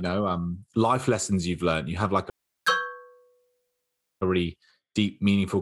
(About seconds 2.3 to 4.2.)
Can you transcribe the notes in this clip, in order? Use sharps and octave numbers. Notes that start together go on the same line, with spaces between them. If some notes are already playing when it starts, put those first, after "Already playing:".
B4 C#6 E6 G6 G#6